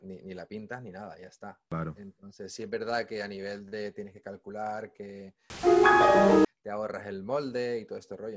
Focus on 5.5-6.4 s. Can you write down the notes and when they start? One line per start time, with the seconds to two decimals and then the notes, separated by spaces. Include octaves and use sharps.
5.63 F4 F#4 G#4
5.83 G#5 C#6 D#6 G#6
6.01 D5 D#5 G#5
6.14 G3
6.29 D#4 A4 A#4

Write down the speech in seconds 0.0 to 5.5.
ni, ni la pintas ni nada, ya está. Claro. Entonces, entonces, sí es verdad que a nivel de tienes que calcular que